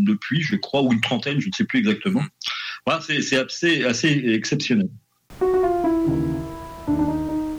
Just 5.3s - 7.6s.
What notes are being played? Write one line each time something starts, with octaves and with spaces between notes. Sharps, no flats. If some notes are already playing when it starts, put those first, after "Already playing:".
F#4
F#4
F4
E4
D#2 C#3 E3
D#2 D#3 D4
D4
D#4
D#4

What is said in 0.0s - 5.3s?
de puits, je crois, ou une trentaine, je ne sais plus exactement. Voilà, c'est assez, assez exceptionnel.